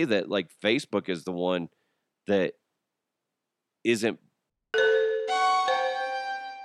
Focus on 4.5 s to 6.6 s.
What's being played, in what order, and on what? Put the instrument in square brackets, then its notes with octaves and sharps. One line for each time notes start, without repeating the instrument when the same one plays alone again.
[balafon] A4 C5
[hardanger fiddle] F#5 C#6
[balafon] C5 [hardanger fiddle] G5